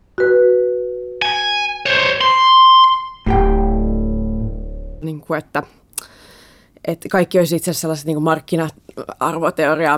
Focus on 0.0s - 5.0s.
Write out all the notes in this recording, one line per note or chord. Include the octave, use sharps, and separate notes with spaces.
F#4 B4
G#5
C5 C#5
C6
D1 A2 G4 G5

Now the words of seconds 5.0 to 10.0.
niin kuin, että– että kaikki olisi itse asiassa sellaiset niin markkina-arvoteoriaa,